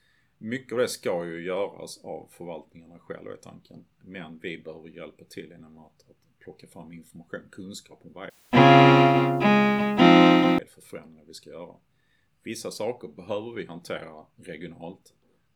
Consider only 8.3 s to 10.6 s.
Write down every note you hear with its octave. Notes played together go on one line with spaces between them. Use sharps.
C#3 C4 F4
G#3
F3 C4 D#4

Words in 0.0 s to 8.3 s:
Mycket av det ska ju göras av förvaltningarna själva är tanken. Men vi behöver hjälpa till genom att, att plocka fram information, kunskap om vad är